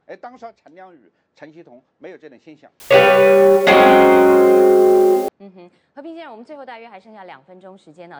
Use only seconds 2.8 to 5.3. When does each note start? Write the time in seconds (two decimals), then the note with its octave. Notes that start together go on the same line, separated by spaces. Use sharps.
2.91 G3 B4 C#5
3.67 F#3 G#3 C4 C#4